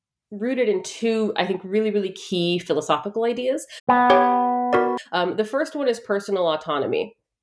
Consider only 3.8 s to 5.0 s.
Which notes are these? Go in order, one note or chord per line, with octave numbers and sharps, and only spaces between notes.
B3
G4 C#5 G5
F#4 A#4 D5